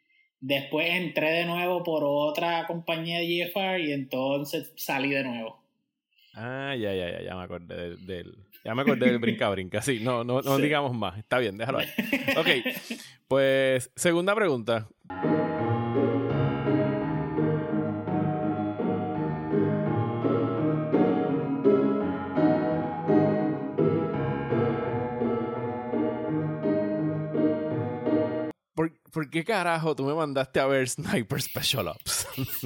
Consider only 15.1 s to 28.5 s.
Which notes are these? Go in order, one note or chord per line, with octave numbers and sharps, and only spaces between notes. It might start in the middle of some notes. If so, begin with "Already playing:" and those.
Already playing: F#2
E3 A#3 D#4
A#2
A#3 C#4 G#4
C#2
C#3 G#3 D#4 G#4
D#2
D#3 A#3
G#2
D#3 F#3
G#2
F#3 A#3
D#2
D#3 G#3
A#2
A#3 C#4 E4
D#3
F#3 A#3 C#4 G#4
C#3
G#3 C#4 E4 G#4
F#2
E3 B3 D#4 F#4
E2
D#3 G#3 D#4 F#4
C#3
E3 A#3 E4 G#4
C#2
B2 A#3 E4
B2
A#3 E4
B2
A#3 D#4 G#4
D#3
G#3 D#4
D#3
A#3 D#4
B2
A#3 D#4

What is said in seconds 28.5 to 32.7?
¿Por, por qué carajo tú me mandaste a ver Sniper Special Ops?